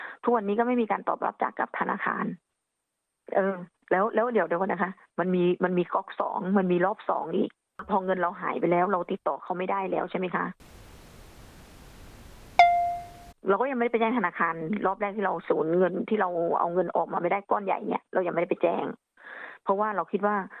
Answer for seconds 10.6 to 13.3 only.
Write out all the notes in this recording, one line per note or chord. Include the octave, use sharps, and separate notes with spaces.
F5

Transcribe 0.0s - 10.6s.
ทุกวันนี้ก็ไม่มีการตอบรับจากกับธนาคารเออแล้วแล้วเดี๋ยวเดี๋ยวนะคะ มันมีมันมีก๊อกสองมันมีรอบสองอีกพอเงินเราหายไปแล้วเราติดต่อเขาไม่ได้แล้วใช่ไหมคะ